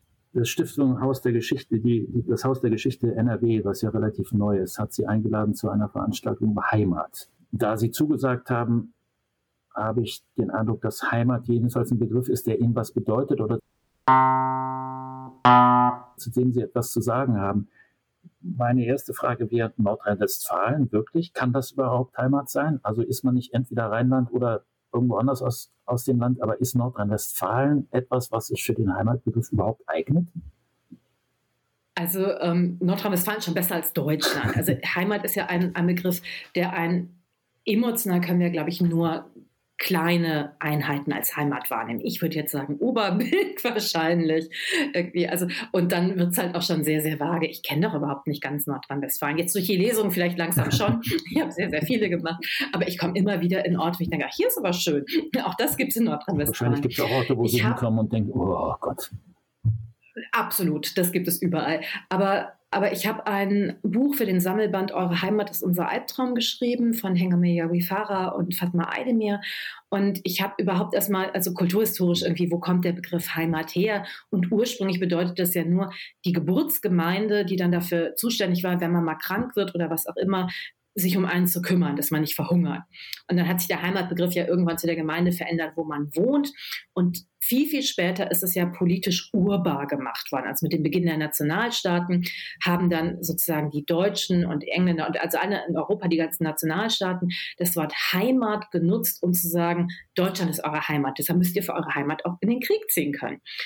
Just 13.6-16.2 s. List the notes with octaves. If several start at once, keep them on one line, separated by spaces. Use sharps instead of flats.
C3
B2